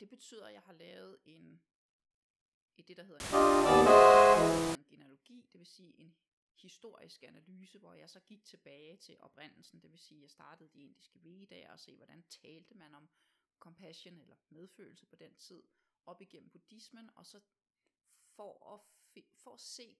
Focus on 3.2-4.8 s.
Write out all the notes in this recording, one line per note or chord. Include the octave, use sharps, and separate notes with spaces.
D4 F4 G4 D#5
D#2 B3 D5 E6
G#3 F#4 G#4 C5 D#5 E5
E3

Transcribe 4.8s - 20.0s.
en genealogi, det vil sige en historisk analyse, hvor jeg så gik tilbage til oprindelsen, det vil sige, at jeg startede de indiske vedaer og se, hvordan talte man om compassion eller medfølelse på den tid, op igennem buddhismen, og så for at, for at se